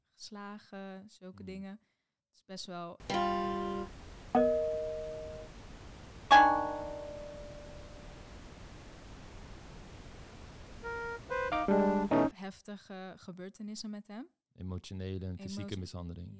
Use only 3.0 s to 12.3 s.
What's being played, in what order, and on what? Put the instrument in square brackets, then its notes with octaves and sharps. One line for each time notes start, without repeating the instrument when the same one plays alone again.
[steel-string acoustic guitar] G3 F4
[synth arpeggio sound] B3 [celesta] A#4 D#5
[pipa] D#3 D4 G#5 C#6
[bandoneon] A#4
B4 C5
[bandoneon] D#4 [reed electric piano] F5 D6
[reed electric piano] G3 G#3 [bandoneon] D4
[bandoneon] B2 E3 A3 [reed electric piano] C#4 D#4